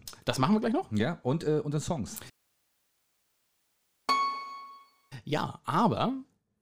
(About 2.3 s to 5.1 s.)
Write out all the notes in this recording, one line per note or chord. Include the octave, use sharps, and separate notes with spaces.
C#6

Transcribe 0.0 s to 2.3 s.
Das machen wir gleich noch. Ja, und äh, unsere Songs.